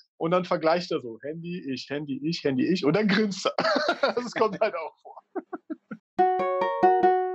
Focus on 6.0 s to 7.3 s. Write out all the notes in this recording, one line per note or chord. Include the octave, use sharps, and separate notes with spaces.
F#4
C#5
A#4
F#4
F#4